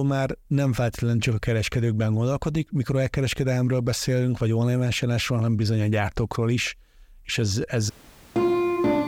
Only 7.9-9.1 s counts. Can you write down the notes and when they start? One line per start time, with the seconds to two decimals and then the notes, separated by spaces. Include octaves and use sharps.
8.36 F4
8.84 D4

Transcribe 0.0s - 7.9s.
már nem feltétlenül csak a kereskedőkben gondolkodik, mikor elkereskedelemről beszélünk, vagy online vásárlásról, hanem bizony a gyártókról is, és ez, ez,